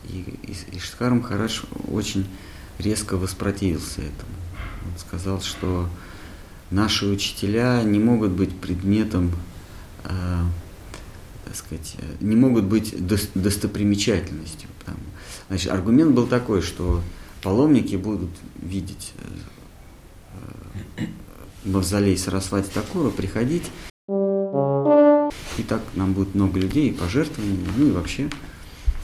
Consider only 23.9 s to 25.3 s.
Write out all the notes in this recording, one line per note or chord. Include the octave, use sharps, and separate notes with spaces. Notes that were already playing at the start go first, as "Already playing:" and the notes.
G3
C#3
D4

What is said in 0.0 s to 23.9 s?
И, и, и Шткар Махарадж очень резко воспротивился этому. Он сказал, что наши учителя не могут быть предметом э, так сказать, э, не могут быть достопримечательностью. Там. Значит, аргумент был такой, что паломники будут видеть э, мавзолей Сарасвати Такура, приходить,